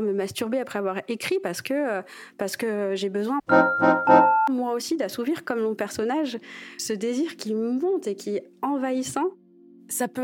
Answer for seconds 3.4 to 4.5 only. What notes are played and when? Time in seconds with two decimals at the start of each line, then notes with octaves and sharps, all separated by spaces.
3.49 A2 F3 C4 D#4 F6
3.79 A2 F3 C4 D#4
4.07 A2 F3 C4 D#4 A5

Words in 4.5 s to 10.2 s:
moi aussi d'assouvir comme mon personnage ce désir qui monte et qui est envahissant. Ça peut